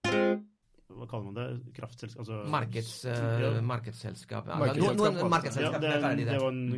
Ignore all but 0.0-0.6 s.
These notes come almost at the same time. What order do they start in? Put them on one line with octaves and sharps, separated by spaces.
F4 C4 G#3